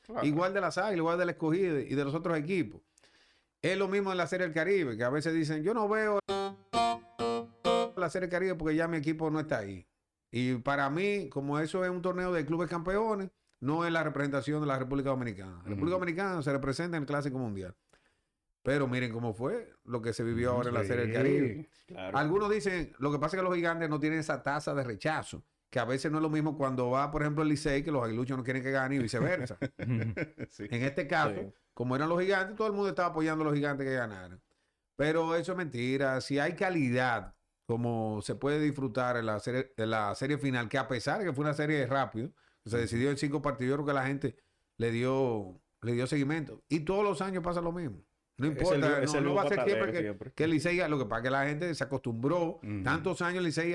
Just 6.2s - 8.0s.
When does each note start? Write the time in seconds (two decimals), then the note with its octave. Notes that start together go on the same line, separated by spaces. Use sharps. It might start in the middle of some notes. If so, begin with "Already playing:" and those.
6.29 G3
6.74 A#3 F4
7.19 A#2
7.65 F3 A#3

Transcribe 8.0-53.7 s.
la Serie del Caribe porque ya mi equipo no está ahí. Y para mí, como eso es un torneo de clubes campeones, no es la representación de la República Dominicana. La República Dominicana se representa en el Clásico Mundial. Pero miren cómo fue lo que se vivió ahora en la Serie del Caribe. Claro. Algunos dicen, lo que pasa es que los gigantes no tienen esa tasa de rechazo, que a veces no es lo mismo cuando va, por ejemplo, el Licey, que los aguiluchos no quieren que gane y viceversa. Sí. en este caso, Sí. como eran los gigantes, todo el mundo estaba apoyando a los gigantes que ganaran. Pero eso es mentira. Si hay calidad, como se puede disfrutar en la serie, en la serie final, que a pesar de que fue una serie rápido, se decidió en cinco partidos, yo creo que la gente le dio, le dio seguimiento. Y todos los años pasa lo mismo. No importa, el- no, no va a ser siempre que, siempre. que Licey, lo que pasa es que la gente se acostumbró tantos años Licey y